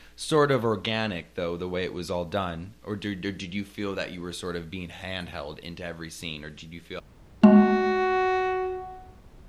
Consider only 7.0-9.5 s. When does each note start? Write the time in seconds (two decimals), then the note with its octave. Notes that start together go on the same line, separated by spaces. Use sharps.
7.43 G#3 F#4